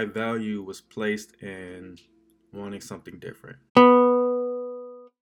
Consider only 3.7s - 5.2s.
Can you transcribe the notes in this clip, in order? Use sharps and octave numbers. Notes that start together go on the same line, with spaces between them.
B3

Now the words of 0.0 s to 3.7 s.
value was placed in wanting something different,